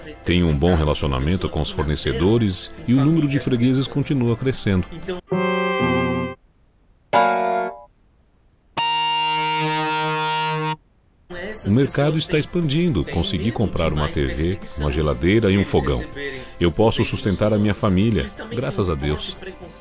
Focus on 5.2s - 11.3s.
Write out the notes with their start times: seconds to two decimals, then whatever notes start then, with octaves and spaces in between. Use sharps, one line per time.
5.32 F#3 G4 C5
5.80 F2 B2
7.13 F#3 A3 A#3 D5 F5 G#5 B5
8.78 D#3 A#4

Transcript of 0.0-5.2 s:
Tenho um bom relacionamento com os fornecedores e o número de fregueses continua crescendo.